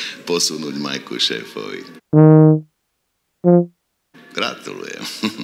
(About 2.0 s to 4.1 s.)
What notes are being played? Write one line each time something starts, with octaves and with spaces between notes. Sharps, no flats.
D#3
F3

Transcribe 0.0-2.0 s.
posunúť Majku šéfovi.